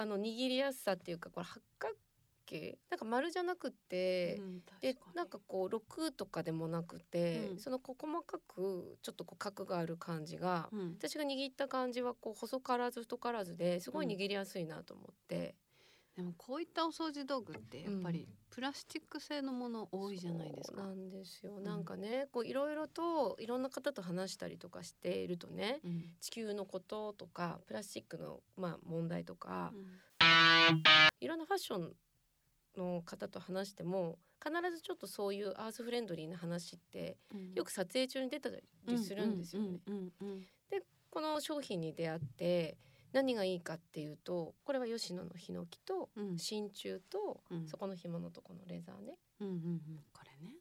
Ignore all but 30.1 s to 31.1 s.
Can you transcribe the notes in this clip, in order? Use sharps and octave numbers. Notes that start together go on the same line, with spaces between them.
E3
D#3